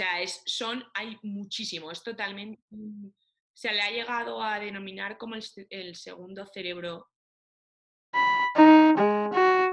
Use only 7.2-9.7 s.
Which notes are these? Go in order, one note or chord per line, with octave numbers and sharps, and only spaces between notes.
B5
D#4
G#3
F#4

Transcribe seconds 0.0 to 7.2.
sea, es, son, hay muchísimo, es totalmente, se le ha llegado a denominar como el, segundo cerebro